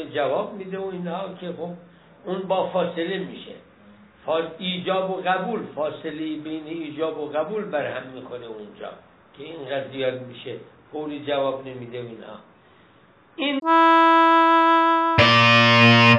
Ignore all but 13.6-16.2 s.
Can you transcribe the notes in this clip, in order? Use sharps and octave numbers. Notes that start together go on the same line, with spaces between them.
E4
A#2 D5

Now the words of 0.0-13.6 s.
جواب میده و اینها که خب اون با فاصله میشه. ایجاب و قبول فاصله بین ایجاب و قبول برهم می‌کنه اونجا که اینقدر زیاد میشه. فوری جواب نمیده اینا. این